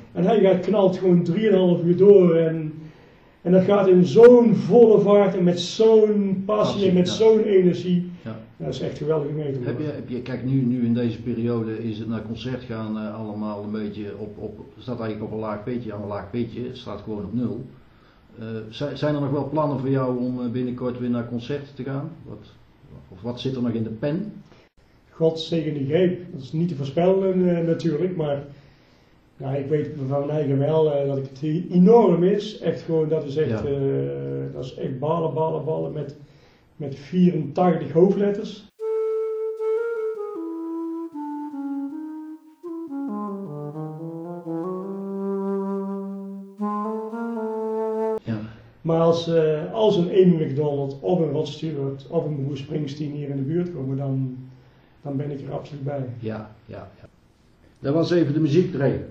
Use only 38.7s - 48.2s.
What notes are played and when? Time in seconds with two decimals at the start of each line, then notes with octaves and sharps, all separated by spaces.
38.80 A4
39.58 A4
39.77 A#4
39.97 A4
40.16 G#4
40.36 E4
41.13 D4
41.52 C#4
41.91 D#4
42.63 F4
42.69 E4
42.89 C#4
43.08 G#3
43.28 G3
43.46 D3
43.73 D#3
43.98 E3
44.25 F3
44.44 E3
44.64 F#3
44.83 G3
46.59 G#3
46.85 A3
47.11 A#3
47.36 A3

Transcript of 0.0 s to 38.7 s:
En hij gaat, knalt gewoon 3,5 uur door. En, en dat gaat in zo'n volle vaart en met zo'n passie en met ja. zo'n energie. Dat is echt geweldig om mee te Heb je, heb je, kijk, nu, nu in deze periode is het naar concert gaan eh, allemaal een beetje op, op, staat eigenlijk op een laag pitje, aan een laag pitje, het staat gewoon op nul. Eh, zijn, er nog wel plannen voor jou om eh, binnenkort weer naar concerten te gaan? Wat, of wat zit er nog in de pen? God zegen die greep. Dat is niet te voorspellen natuurlijk, maar ja, ik weet van mijn eigen wel dat het enorm is. Echt gewoon, dat is echt, Ja. dat is echt ballen, ballen, ballen met, met 84 hoofdletters.